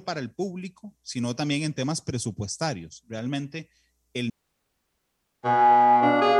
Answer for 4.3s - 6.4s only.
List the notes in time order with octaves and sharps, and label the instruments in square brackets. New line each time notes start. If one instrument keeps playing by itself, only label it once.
[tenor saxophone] B2 [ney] G#5
[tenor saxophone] D4 [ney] F5
[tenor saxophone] G#4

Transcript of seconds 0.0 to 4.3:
para el público, sino también en temas presupuestarios. Realmente el